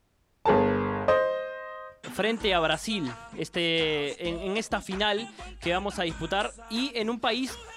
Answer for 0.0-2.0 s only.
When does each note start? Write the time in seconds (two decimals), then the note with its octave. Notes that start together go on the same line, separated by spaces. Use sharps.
0.45 G1 G#4 A#4 A5
1.08 C5 D#5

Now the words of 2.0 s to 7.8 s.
frente a Brasil, este, en, en esta final que vamos a disputar y en un país